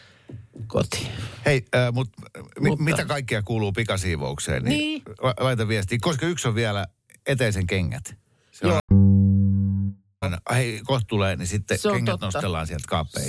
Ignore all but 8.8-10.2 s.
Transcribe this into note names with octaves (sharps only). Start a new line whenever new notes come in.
G2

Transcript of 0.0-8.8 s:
koti. Hei, äh, mut, mi, Mutta- mitä kaikkea kuuluu pikasiivoukseen? Niin. la- Laita viestiä, koska yksi on vielä eteisen kengät. Se on Joo.